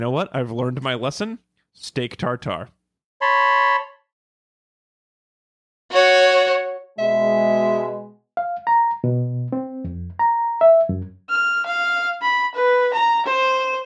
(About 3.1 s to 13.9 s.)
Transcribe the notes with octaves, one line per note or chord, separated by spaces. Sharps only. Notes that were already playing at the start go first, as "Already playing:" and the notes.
C#5 A5 B5 C6
F#4 C#5
B2 G#3 E5
F5
A#5
B2
C4
F2
A#5
E5
F#2
F6
F5
B5
B4
A#5
C5